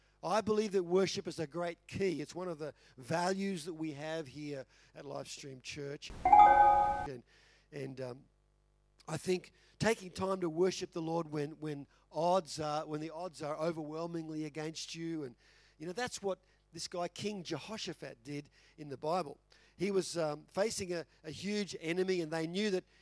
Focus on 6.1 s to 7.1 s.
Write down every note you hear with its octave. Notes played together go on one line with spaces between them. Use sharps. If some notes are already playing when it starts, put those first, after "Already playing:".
F#5
G#5
D#6
C#5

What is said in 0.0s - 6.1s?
I believe that worship is a great key. It's one of the values that we have here at Lifestream Church.